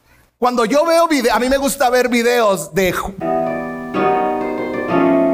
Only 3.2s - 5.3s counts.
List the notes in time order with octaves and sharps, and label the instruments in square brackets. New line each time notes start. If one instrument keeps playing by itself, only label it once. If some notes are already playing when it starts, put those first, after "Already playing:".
Already playing: [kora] E3 G3 B3 D#5
D5
D#3 G3 B3 D#4 C#5
C5
C5
D5
F3 A3 C#4 D#5